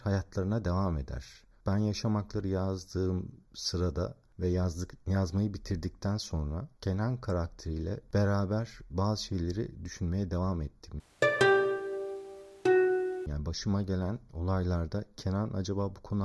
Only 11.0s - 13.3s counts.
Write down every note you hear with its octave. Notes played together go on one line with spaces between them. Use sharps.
D5
G4
F#4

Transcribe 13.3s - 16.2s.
Yani başıma gelen olaylarda Kenan acaba bu konu